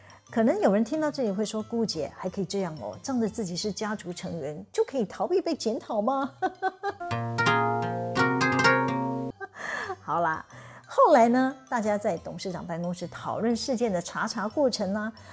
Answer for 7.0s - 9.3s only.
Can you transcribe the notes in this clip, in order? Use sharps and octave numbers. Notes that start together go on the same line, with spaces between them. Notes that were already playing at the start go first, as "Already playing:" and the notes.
Already playing: F4
A#2
A#4
A#3 F4 G#4
F3
C3 F#4 A#4
G#4 C5
C3
C5
A#4 C#5
A#3